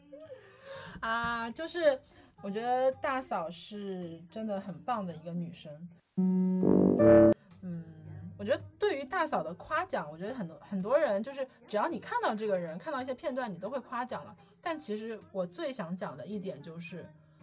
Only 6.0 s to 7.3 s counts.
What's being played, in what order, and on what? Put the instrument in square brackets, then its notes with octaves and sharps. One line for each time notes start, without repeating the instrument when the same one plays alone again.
[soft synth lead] F#3
[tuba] G1
[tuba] A2 [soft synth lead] D5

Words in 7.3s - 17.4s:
嗯，我觉得对于大嫂的夸奖，我觉得很多很多人就是只要你看到这个人，看到一些片段，你都会夸奖了。但其实我最想讲的一点就是，